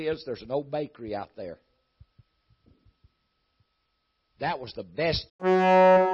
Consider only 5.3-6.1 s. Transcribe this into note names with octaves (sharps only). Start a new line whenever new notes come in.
F#3